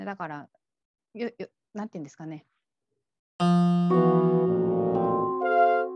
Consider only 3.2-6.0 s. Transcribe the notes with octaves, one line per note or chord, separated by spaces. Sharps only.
F3
E3 B3 F#4 F5
A1 F2 A#2
C4
A4 C5 F5